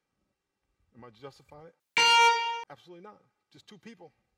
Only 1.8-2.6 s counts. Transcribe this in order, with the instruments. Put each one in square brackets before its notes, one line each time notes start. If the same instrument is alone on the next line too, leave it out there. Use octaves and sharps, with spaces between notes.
[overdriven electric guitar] A#4